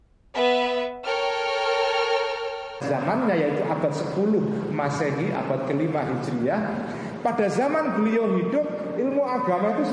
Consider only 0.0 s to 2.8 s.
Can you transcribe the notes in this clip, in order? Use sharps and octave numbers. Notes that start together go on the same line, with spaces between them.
B3 B4 E5
A4 A#4 C#5 G5 F6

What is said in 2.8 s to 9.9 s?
zamannya yaitu abad 10 Masehi, abad kelima Hijriah, pada zaman beliau hidup ilmu agama itu